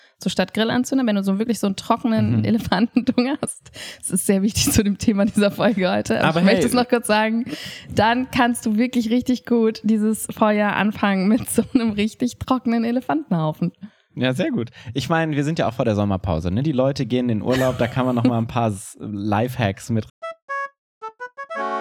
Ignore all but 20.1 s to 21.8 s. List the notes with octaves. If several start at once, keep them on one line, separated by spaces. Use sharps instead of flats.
E5
C#5
A4
B4
C#5
E5
A3 C#4 F#4 C#5